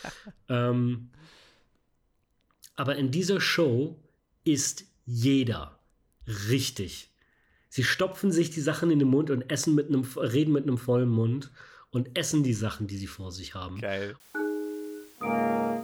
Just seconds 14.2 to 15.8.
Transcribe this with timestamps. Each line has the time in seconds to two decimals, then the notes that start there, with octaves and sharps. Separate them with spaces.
14.35 D#4 G#4 F#6
15.21 C#2 G#2 A#3 D#6 D7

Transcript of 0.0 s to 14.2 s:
ähm, aber in dieser Show ist jeder richtig. Sie stopfen sich die Sachen in den Mund und essen mit einem, reden mit einem vollen Mund und essen die Sachen, die sie vor sich haben. Geil.